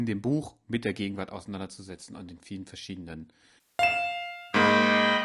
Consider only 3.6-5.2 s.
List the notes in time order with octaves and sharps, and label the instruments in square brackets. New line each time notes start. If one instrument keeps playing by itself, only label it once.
[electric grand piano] F5 E7
[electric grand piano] G#2 A#3 [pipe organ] D#5 G5 B5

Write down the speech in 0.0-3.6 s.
dem Buch mit der Gegenwart auseinanderzusetzen und den vielen verschiedenen